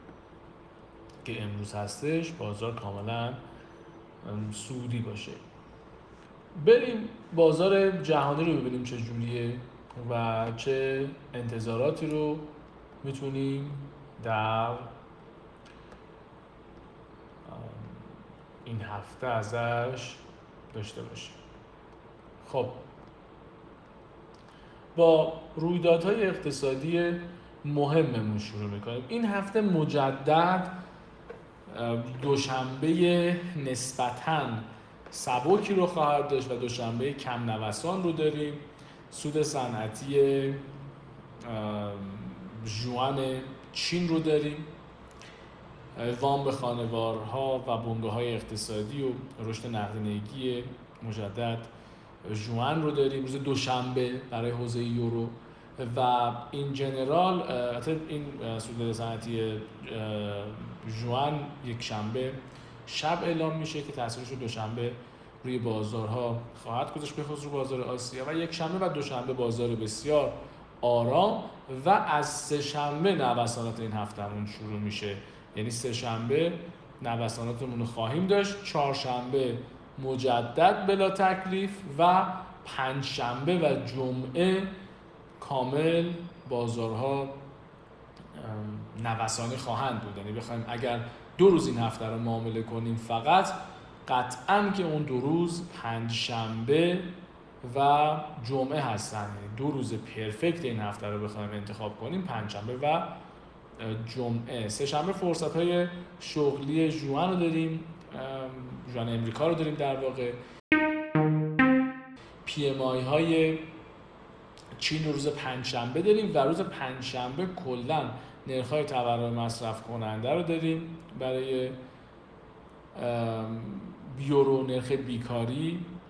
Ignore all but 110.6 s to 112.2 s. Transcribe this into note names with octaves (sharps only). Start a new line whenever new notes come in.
D#4
D#3
C4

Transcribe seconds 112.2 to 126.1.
پی های چین روز پنجشنبه داریم و روز پنجشنبه کلا نرخ های تورم مصرف کننده رو داریم برای یورو نرخ بیکاری